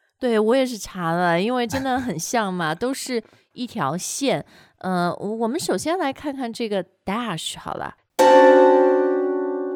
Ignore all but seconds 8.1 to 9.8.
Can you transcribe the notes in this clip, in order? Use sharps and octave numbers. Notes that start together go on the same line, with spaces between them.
C#4 D4 F#4 G4 C5 A5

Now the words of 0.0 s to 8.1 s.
对我也是查了，因为真的很像嘛，都是一条线。呃，我们首先来看看这个 dash 好了。